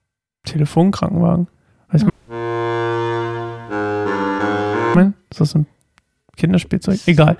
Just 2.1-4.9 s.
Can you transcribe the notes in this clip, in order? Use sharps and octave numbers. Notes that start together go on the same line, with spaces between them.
A#2
G#2
G2
G#2
A#2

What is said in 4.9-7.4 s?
mein? Ist das so ein Kinderspielzeug? Egal.